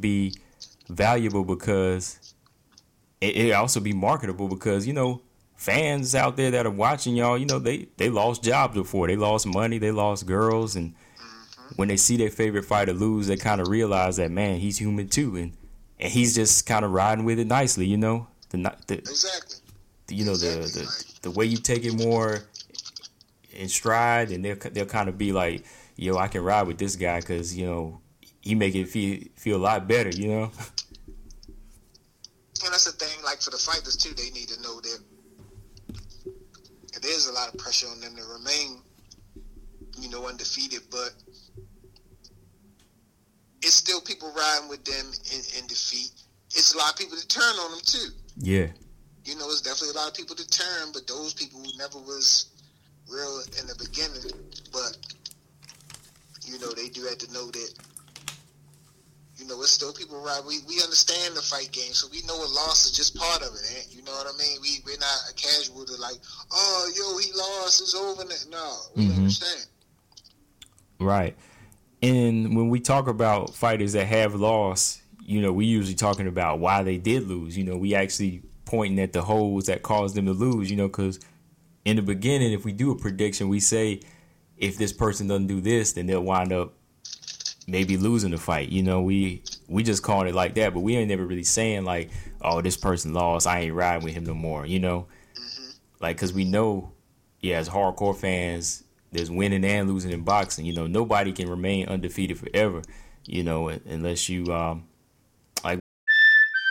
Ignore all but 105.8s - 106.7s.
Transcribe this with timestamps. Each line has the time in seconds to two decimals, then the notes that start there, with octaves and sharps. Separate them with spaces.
106.08 A6
106.54 G6